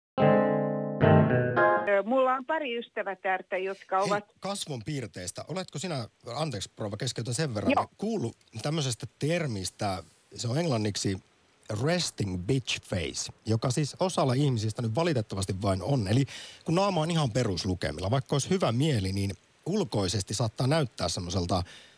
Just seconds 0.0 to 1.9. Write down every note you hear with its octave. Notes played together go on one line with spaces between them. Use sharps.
D3 G#3 C4
G2 C3 D#3 A3 C4
B2
F4 G#4 C5 D#5 F5 G#5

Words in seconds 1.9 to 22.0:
mulla on pari ystävätärtä, jotka ovat... Hei, kasvon piirteistä. Oletko sinä, anteeksi rouva keskeytän sen verran, Joo. kuullut tämmöisestä termistä, se on englanniksi resting bitch face, joka siis osalla ihmisistä nyt valitettavasti vain on. Eli kun naama on ihan peruslukemilla, vaikka olisi hyvä mieli, niin ulkoisesti saattaa näyttää semmoiselta